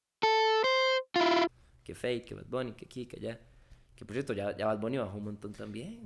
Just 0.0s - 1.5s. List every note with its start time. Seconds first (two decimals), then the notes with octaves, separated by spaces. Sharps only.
0.23 A4
0.64 C5
1.16 E4 F4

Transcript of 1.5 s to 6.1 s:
que Fate, que Bad Bunny, que aquí, que allá. Que por cierto, ya, ya Bad Bunny bajó un montón también.